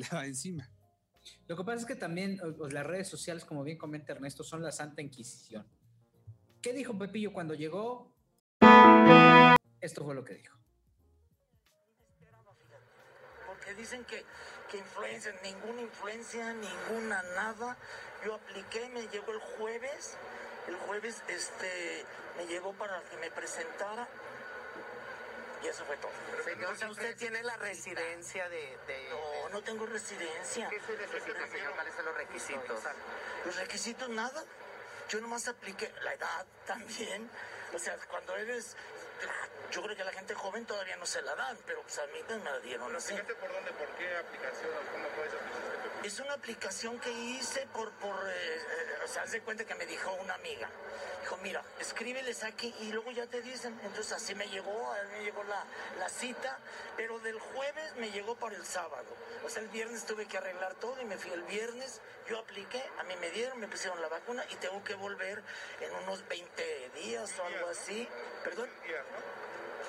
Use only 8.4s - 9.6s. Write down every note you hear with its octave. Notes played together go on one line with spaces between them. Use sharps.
A3 B3
E4
E3 B3
E4